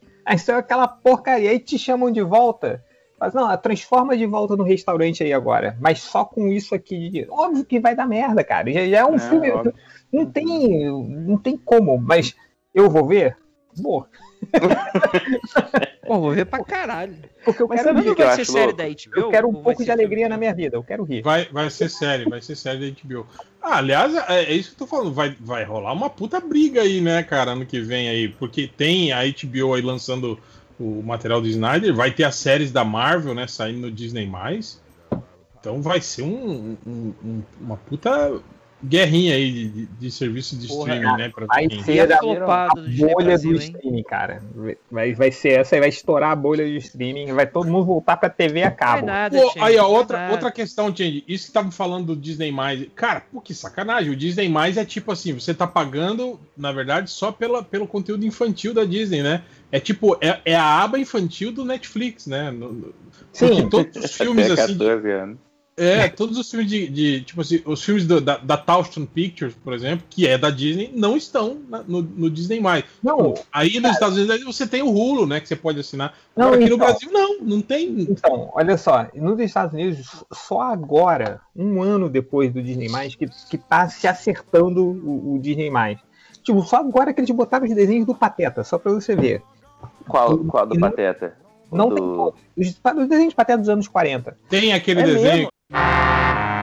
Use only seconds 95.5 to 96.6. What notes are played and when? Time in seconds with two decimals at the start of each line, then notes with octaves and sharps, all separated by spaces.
95.72 D2 C3 F3
96.32 G#2